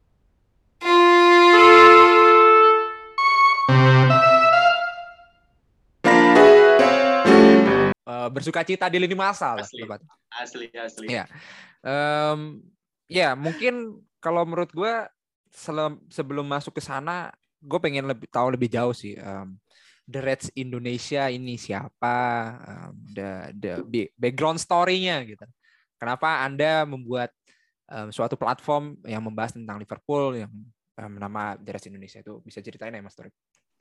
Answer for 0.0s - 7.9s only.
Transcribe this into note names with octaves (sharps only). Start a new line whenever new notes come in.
F4
A4
A4
C#6
C3
E5
F5
F3 A#3 D4 F5 B5 A#6
F#4 G#4 B4 E5
C4 C#5 F5
F3 G3 A3 C#4 F#4
G1 G3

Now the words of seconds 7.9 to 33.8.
uh, bersuka cita di lini masa asli. lah. Asli, asli. Ya, um, ya mungkin kalau menurut gue sebelum masuk ke sana, gue pengen lebih tahu lebih jauh sih. Um, The Reds Indonesia ini siapa, um, the the background story-nya gitu. Kenapa Anda membuat um, suatu platform yang membahas tentang Liverpool yang um, nama The Reds Indonesia itu bisa ceritain ya Mas Torik?